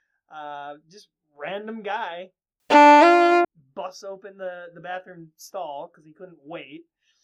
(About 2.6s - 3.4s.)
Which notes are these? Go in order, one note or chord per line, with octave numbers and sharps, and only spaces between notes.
D4
F4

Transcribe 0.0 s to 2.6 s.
uh, just random guy